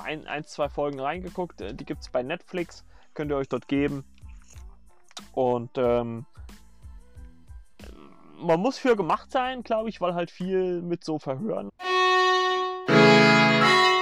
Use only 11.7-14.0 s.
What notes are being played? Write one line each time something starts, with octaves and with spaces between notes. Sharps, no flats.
F#4
C#3 E3 A3 E4 G#4
F#4 B5 E6 A#6 C7